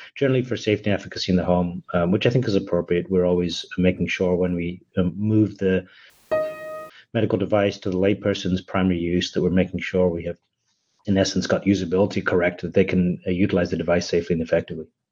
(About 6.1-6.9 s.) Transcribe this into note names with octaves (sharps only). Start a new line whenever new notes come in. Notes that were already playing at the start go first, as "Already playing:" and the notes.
D#5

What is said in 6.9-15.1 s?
medical device to the layperson's primary use that we're making sure we have, in essence, got usability correct that they can uh, utilize the device safely and effectively.